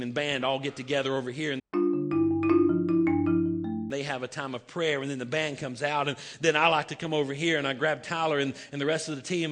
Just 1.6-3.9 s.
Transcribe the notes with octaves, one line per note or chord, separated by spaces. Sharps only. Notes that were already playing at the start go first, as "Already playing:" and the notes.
G3 D4 F4
D3
G2 E4
G2
E4
G2 D4 F4
F3
F3 E4
G2 D4
F3 E4
F3
A3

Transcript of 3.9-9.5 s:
they have a time of prayer and then the band comes out and then I like to come over here and I grab Tyler and, and the rest of the team